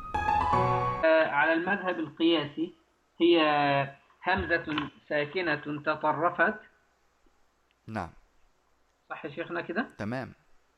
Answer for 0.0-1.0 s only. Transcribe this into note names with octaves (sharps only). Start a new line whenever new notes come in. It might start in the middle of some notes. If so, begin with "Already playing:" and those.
Already playing: D#6
G#5
A5
B5
B2 F#3 C#6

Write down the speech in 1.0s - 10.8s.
على المذهب القياسي. هي همزة ساكنة تطرفت. نعم. صح يا شيخنا كده؟ تمام.